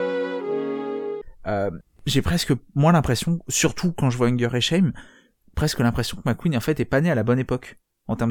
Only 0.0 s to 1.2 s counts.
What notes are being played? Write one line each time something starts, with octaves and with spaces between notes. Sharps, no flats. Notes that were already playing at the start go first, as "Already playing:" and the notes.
Already playing: F#3 C#4 B4
D#3 A#3 C#4 G#4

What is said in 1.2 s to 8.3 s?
Euh, j'ai presque moins l'impression, surtout quand je vois Hunger et Shame, presque l'impression que McQueen en fait est pas né à la bonne époque en termes